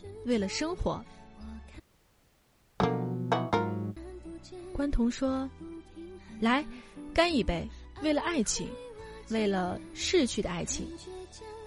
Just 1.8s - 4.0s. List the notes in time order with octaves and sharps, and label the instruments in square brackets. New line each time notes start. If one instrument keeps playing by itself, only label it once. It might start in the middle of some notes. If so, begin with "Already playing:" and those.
[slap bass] B2 F3 F#3 [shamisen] D3 A#3
[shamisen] E3 D#4 F#4
[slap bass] G#2 F#3 [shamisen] F4 A#4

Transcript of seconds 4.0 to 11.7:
关彤说：“来，干一杯，为了爱情，为了逝去的爱情。”